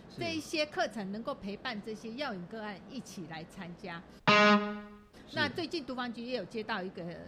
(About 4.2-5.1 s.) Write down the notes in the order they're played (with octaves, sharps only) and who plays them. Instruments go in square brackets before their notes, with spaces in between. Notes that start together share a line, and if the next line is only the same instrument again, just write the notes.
[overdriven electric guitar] G#3